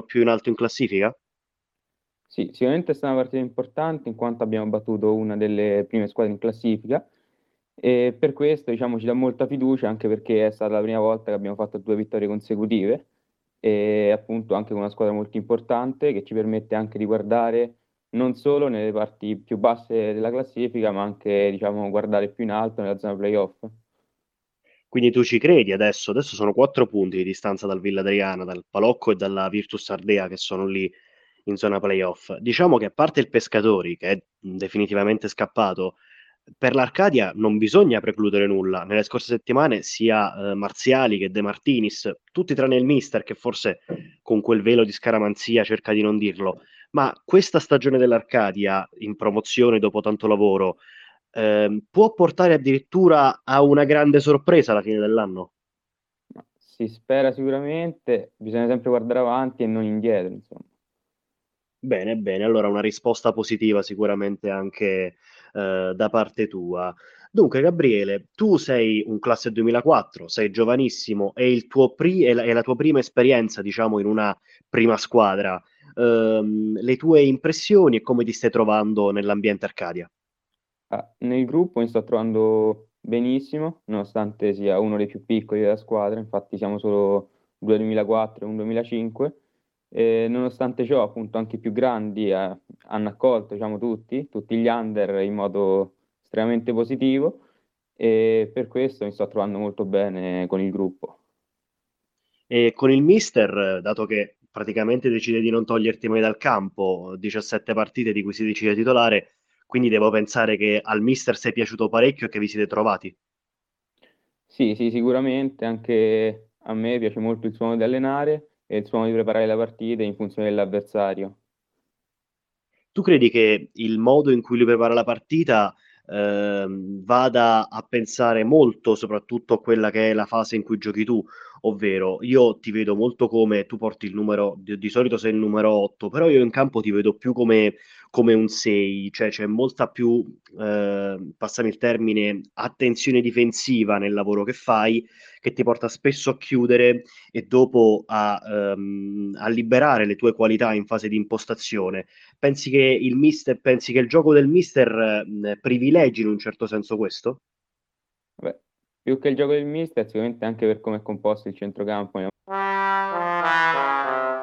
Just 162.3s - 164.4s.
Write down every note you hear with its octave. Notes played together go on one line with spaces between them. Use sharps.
G3
F3
E3
C#3
C3